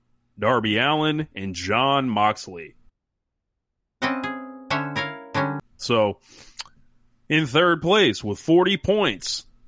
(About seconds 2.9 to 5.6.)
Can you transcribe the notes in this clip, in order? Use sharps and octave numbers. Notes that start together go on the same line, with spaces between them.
C4 C#4 B4 D#5 E5 F#5
G#4
D3 C#4 C5 C#5 E5 F#5
E4 A#4 C#5 F5
D3 F#3 G3 C#4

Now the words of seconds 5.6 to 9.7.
So in third place with 40 points,